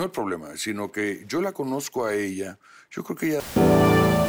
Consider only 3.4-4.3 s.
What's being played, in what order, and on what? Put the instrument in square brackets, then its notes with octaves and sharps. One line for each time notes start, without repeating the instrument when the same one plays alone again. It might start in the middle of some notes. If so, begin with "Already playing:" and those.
[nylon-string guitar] E2 [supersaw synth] A2 D5 [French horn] D3 [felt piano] G3 B4